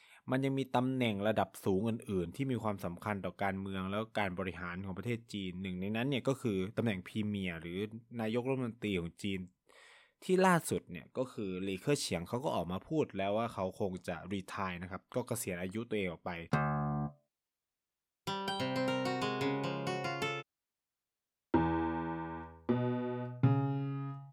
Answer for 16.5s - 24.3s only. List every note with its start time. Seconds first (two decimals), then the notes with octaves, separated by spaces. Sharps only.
16.53 D2
18.27 G3
18.48 G5
18.60 C3
18.76 C4
18.88 A#4
19.05 F#4
19.22 G#3
19.41 C#3
19.64 F3
19.87 F#4
20.04 F4
20.22 A4
21.54 E2
22.69 B2
23.43 C#3